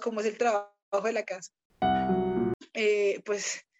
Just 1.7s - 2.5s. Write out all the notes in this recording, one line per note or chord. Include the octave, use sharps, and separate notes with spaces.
C2 F#5
F#3
A#2